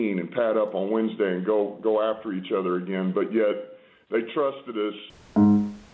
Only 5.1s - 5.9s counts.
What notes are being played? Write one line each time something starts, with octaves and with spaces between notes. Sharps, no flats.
G#2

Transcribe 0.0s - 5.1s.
and pad up on Wednesday and go go after each other again. But yet they trusted us